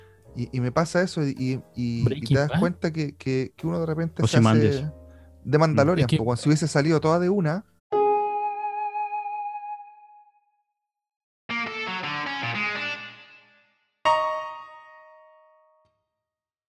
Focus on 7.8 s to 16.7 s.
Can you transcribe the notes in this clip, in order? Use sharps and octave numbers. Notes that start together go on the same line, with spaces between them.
G#4 G#5
A#3
A4
F#3
D3
C#4
A#2
G#3
D4
D#5 A#5 C#6